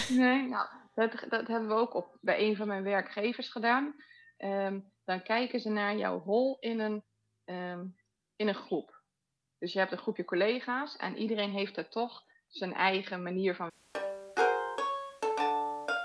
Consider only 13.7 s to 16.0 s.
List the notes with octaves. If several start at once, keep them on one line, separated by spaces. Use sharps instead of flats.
G3
F#4 G#4 A#4 C5
C#5
A4
D3 A5
F5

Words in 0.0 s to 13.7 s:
Nee, nou, dat, dat hebben we ook op, bij een van mijn werkgevers gedaan. Ehm, dan kijken ze naar jouw rol in een, um, in een groep. Dus je hebt een groepje collega's en iedereen heeft er toch zijn eigen manier van